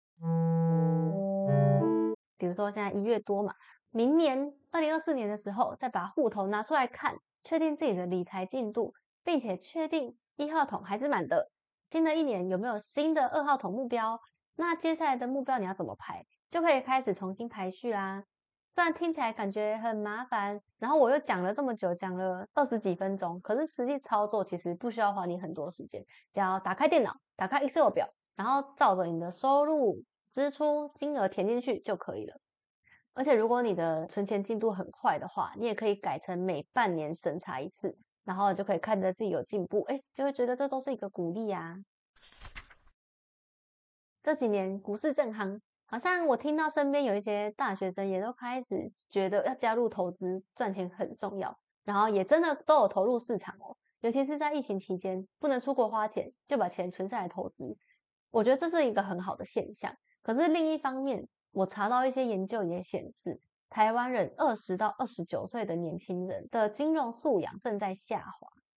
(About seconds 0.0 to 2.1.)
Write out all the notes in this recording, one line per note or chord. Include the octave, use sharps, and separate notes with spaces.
E3
D#3
G3
C#3
A3 E4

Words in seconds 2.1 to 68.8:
比如说现在一月多嘛，明年二零二四年的时候，再把户头拿出来看，确定自己的理财进度，并且确定一号桶还是满的。新的一年有没有新的二号桶目标？那接下来的目标你要怎么排，就可以开始重新排序啦。虽然听起来感觉很麻烦，然后我又讲了这么久，讲了二十几分钟，可是实际操作其实不需要花你很多时间，只要打开电脑，打开 Excel 表，然后照着你的收入、支出金额填进去就可以了。而且如果你的存钱进度很快的话，你也可以改成每半年审查一次，然后就可以看着自己有进步，哎，就会觉得这都是一个鼓励啊。这几年股市正夯。好像我听到身边有一些大学生也都开始觉得要加入投资，赚钱很重要，然后也真的都有投入市场哦。尤其是在疫情期间，不能出国花钱，就把钱存下来投资。我觉得这是一个很好的现象。可是另一方面，我查到一些研究也显示，台湾人二十到二十九岁的年轻人的金融素养正在下滑。